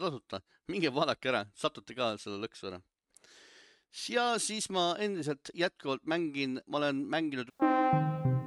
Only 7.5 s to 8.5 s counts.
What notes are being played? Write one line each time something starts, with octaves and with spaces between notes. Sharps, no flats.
C4 D#4
D#3
C3